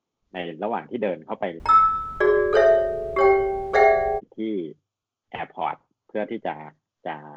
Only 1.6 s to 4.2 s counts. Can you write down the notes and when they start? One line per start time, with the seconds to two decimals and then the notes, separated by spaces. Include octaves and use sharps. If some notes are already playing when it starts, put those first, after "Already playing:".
1.66 A#5 E6
2.20 F#4 G#4 D5
2.53 A4 C5 C#5 E5
3.16 G4 C#5 G5
3.73 G#4 C5 D5 E5 F#5 G5